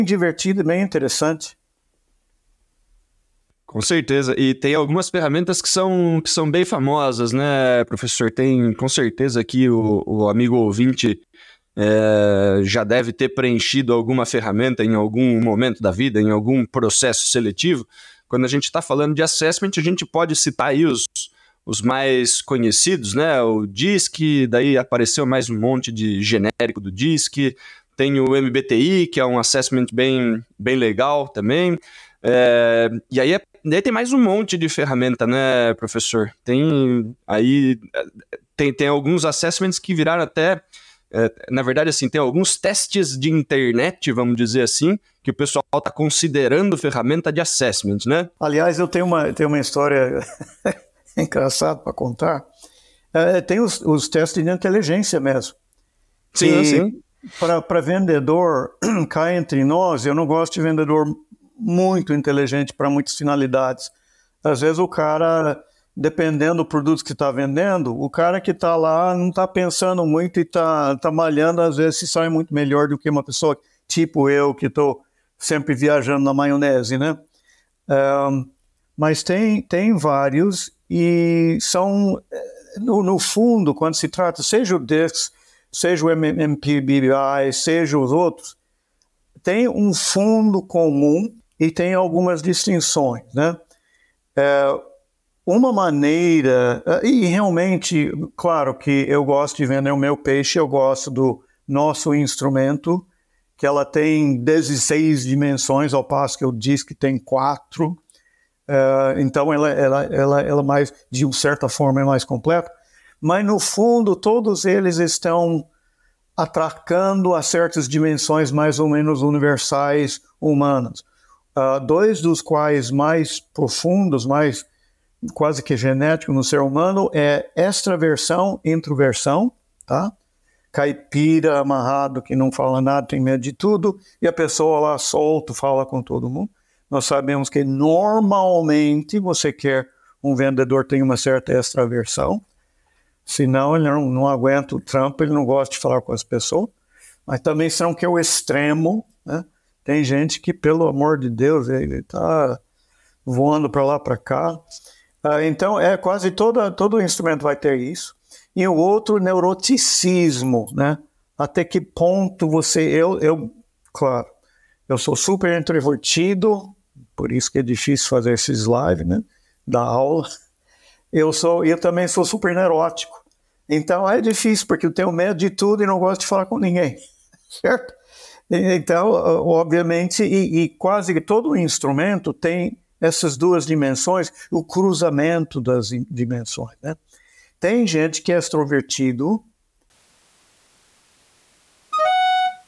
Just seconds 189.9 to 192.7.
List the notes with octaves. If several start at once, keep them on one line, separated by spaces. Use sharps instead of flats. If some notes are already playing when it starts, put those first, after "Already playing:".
D#6
D#5
F#5